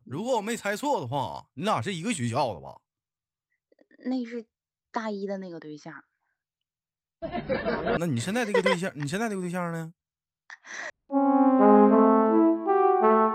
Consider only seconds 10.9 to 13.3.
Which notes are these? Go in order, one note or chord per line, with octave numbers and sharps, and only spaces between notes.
C4 C#4
G#3
A3
E4
F#4 G4
A3